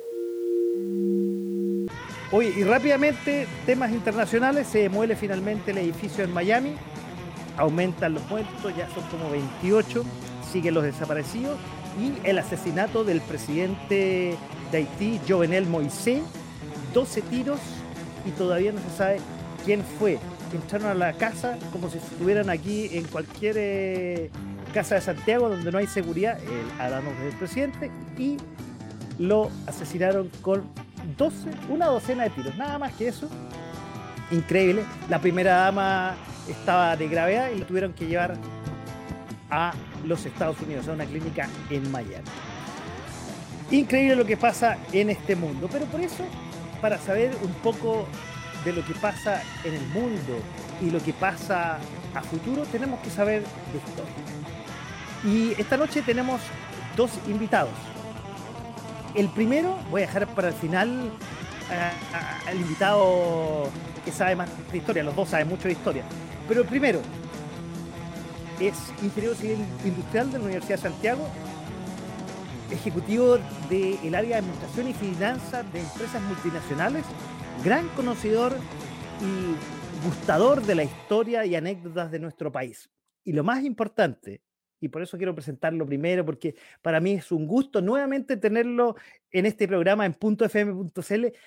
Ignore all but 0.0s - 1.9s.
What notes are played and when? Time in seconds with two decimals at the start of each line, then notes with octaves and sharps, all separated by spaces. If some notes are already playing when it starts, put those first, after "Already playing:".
Already playing: A#4
0.11 F4
0.42 F4
0.74 G3